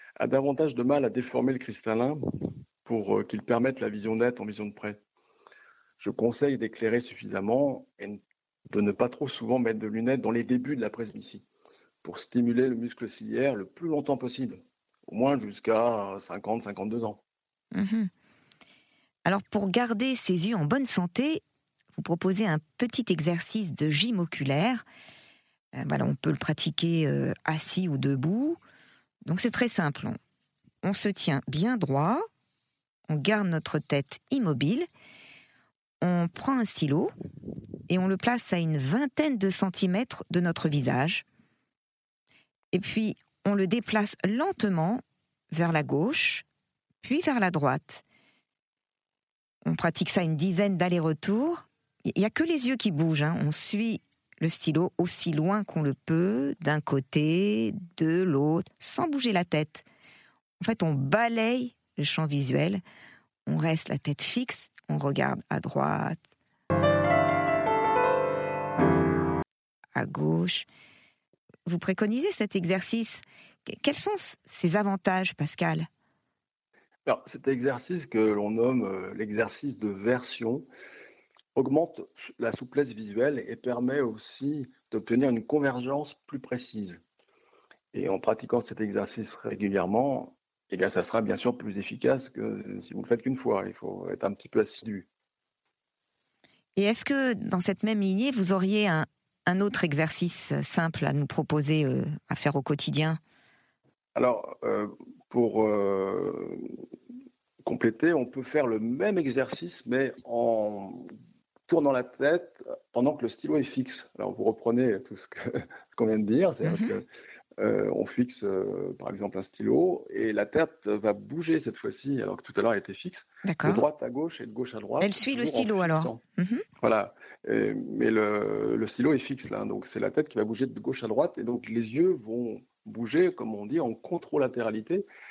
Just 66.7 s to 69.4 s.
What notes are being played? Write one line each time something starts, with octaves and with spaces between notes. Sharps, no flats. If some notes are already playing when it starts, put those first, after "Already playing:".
Already playing: G1 G2 E3 C5
D5
F5
E5
F5
E5
A4
A4
B4
C5
G1 F2 E3 G3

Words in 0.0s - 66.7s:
a davantage de mal à déformer le cristallin pour euh, qu'il permette la vision nette en vision de près je conseille d'éclairer suffisamment et de ne pas trop souvent mettre de lunettes dans les débuts de la presbytie pour stimuler le muscle ciliaire le plus longtemps possible, au moins jusqu'à 50-52 ans. Mhm. Alors pour garder ses yeux en bonne santé, vous proposez un petit exercice de gym oculaire. Euh, on peut le pratiquer euh, assis ou debout. Donc c'est très simple. on se tient bien droit, on garde notre tête immobile on prend un stylo et on le place à une vingtaine de centimètres de notre visage. Et puis, on le déplace lentement vers la gauche, puis vers la droite. On pratique ça une dizaine d'allers-retours. Il n'y a que les yeux qui bougent. Hein. On suit le stylo aussi loin qu'on le peut, d'un côté, de l'autre, sans bouger la tête. En fait, on balaye le champ visuel, on reste la tête fixe on regarde à droite,